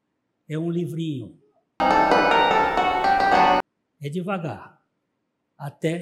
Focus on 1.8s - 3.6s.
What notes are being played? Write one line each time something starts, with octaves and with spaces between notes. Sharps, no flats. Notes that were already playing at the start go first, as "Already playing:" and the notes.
Already playing: E3 G3 C4 D#4
A4
B4
A#4
A4
F#4
G4
G4
F#3 B3 D4 F#4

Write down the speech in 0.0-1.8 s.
é um livrinho.